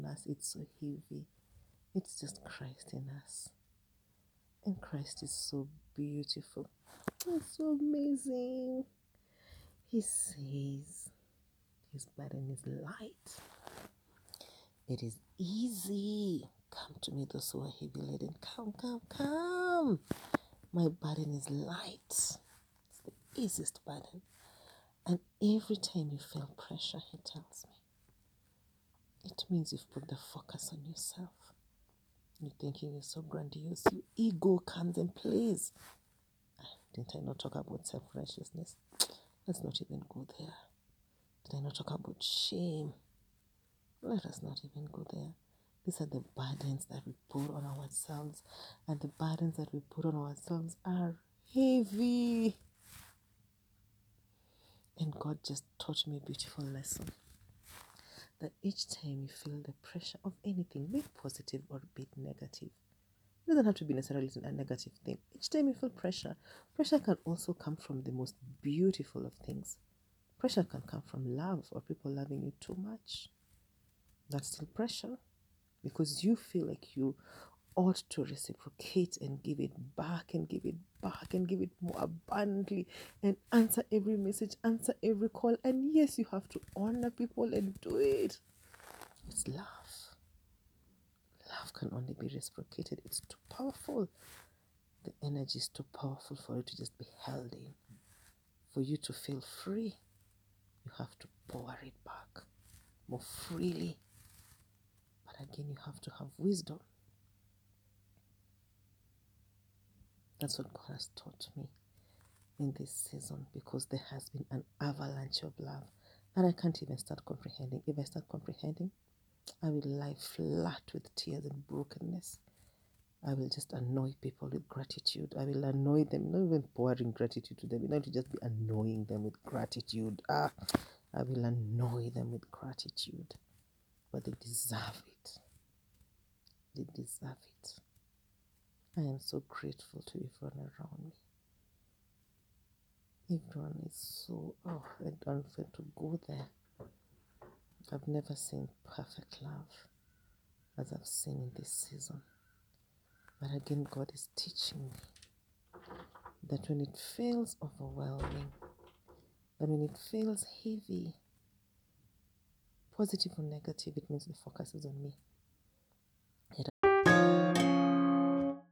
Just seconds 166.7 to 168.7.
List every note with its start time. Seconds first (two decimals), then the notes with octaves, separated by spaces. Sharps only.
166.83 G4
167.06 D#3 F3 F4 C#5 G#6
167.55 C#3 C#4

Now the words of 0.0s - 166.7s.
us, it's so heavy. It's just Christ in us. And Christ is so beautiful. It's so amazing. He says his burden is light. It is easy. Come to me, those who are heavy laden. Come, come, come. My burden is light. It's the easiest burden. And every time you feel pressure, he tells me, it means you've put the focus on yourself. You're thinking you're so grandiose. Your ego comes and plays. Ah, didn't I not talk about self righteousness? Let's not even go there. Did I not talk about shame? Let us not even go there. These are the burdens that we put on ourselves, and the burdens that we put on ourselves are heavy. And God just taught me a beautiful lesson that each time you feel the pressure of anything, be it positive or be it negative, it doesn't have to be necessarily a negative thing. Each time you feel pressure, pressure can also come from the most beautiful of things. Pressure can come from love or people loving you too much. That's still pressure because you feel like you ought to reciprocate and give it back and give it back and give it more abundantly and answer every message, answer every call. And yes, you have to honor people and do it. It's love. Love can only be reciprocated, it's too powerful. The energy is too powerful for it to just be held in. For you to feel free, you have to pour it back more freely. But again, you have to have wisdom. That's what God has taught me in this season because there has been an avalanche of love and I can't even start comprehending. If I start comprehending, I will lie flat with tears and brokenness. I will just annoy people with gratitude. I will annoy them, not even pouring gratitude to them, not to just be annoying them with gratitude. Ah, I will annoy them with gratitude. But they deserve it. They deserve it. I am so grateful to everyone around me. Everyone is so, oh, I don't want to go there. I've never seen perfect love as I've seen in this season. But again, God is teaching me that when it feels overwhelming, that when it feels heavy, positive or negative, it means the focus is on me. Yet